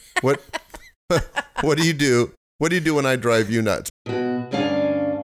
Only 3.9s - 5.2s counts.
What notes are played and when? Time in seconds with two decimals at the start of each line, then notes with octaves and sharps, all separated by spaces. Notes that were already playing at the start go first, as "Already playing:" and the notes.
4.06 B2 F#4
4.51 D2 G2 C#4 D4 F5 G#5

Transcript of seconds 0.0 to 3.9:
What What do you do? What do you do when I drive you nuts?